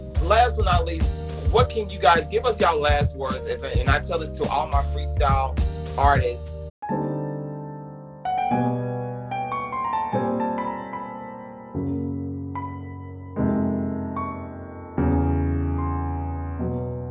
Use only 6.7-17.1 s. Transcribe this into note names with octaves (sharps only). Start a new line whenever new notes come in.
G#5
D3 G3 C4 D#4 A5
F#5
G5
B2 G3 B3 G#5
G5
C#6
C6
A#5
A5
A#2 G3 C4 G#5
A5
B5
A#5
B5
F#2 C#3 F#3 A#3
B5
F2 C3 D#3 G#3
C#6
E2 C#3 F#3
C6
B2 F#3 B3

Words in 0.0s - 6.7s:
last but not least, what can you guys give us y'all last words? If and I tell this to all my freestyle artists,